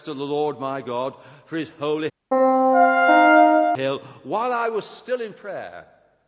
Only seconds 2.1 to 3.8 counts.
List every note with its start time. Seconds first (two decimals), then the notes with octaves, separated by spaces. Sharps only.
2.32 C4
2.75 F5
3.08 D#4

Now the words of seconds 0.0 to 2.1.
to the Lord my God for his holy